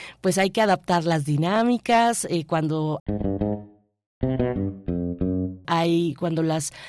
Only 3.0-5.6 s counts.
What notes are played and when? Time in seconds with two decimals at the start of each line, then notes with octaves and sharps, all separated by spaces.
3.08 G#2
3.20 G#2
3.24 G2
3.41 G#2
4.23 C3
4.39 B2
4.56 G2
4.88 F2
5.21 F#2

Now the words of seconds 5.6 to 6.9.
hay cuando las